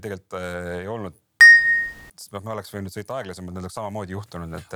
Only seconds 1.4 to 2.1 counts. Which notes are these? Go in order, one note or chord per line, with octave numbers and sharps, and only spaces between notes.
A#6